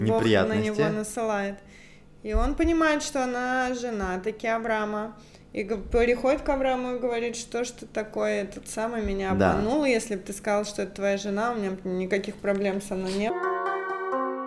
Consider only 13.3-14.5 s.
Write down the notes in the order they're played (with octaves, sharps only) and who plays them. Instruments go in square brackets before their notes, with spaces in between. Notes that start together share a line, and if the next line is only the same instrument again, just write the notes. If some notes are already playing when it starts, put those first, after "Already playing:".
Already playing: [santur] F#3 F4 A#4
F#4
F#4
F#4
C4